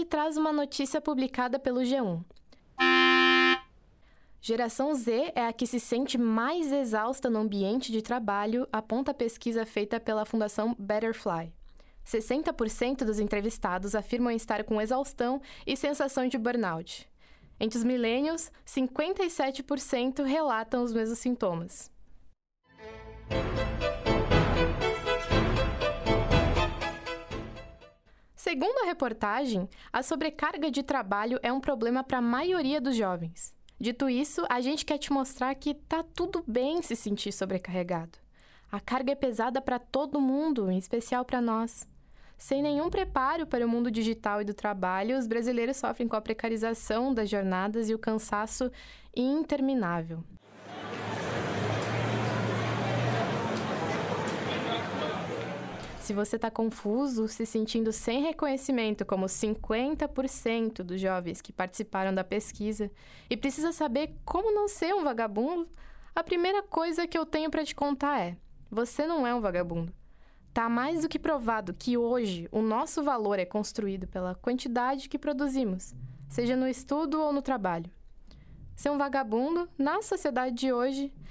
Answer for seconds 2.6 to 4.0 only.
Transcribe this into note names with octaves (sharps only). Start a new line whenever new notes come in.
C4 F4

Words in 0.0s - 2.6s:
traz uma notícia publicada pelo G1.